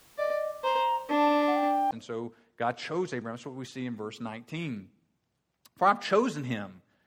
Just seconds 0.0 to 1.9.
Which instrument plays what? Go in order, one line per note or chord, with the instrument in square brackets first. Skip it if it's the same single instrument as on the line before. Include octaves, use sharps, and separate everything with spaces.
[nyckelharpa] D5 [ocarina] D#5
[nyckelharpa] C5 [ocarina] A#5
[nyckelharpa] D4 [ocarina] A5
[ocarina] F#5
G5